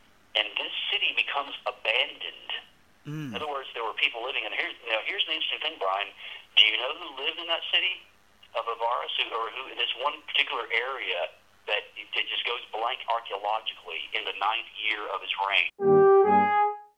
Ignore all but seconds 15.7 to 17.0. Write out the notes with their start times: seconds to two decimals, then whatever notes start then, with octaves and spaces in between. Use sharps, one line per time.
15.80 G2 D#3 G3 A#3 G4
16.23 G2 G3 A#3 G#4